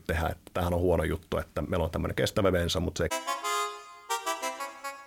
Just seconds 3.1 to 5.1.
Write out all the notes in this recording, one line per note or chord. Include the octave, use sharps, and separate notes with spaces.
C4 E4
C#4 F4
F4 G#4
G4 A#4
E4 G4
C4 E4
C#4
C#4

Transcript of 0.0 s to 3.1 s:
tehdään, että tämähän on huono juttu, että meillä on tämmöinen kestävä bensa, mutta se ei